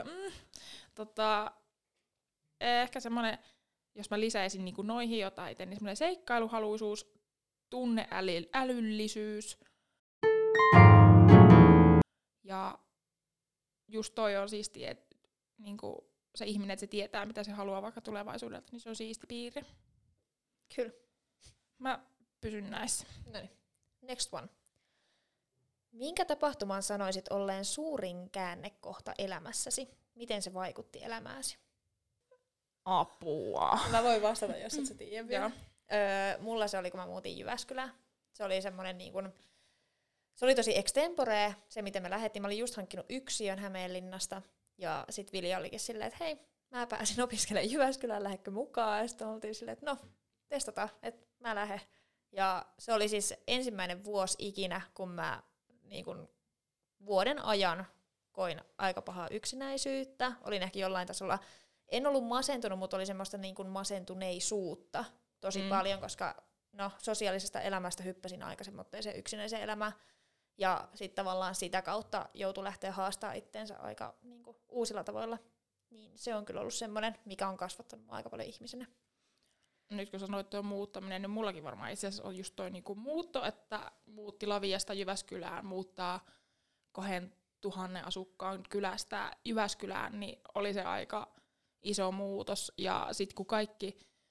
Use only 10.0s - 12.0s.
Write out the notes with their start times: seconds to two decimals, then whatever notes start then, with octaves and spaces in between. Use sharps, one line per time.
10.23 A4
10.55 C6 A#6
10.72 D#1 F2 G#2 F5 D6 C7
11.28 A#2 F#3 A3 C#4 D#4 G#4
11.50 E2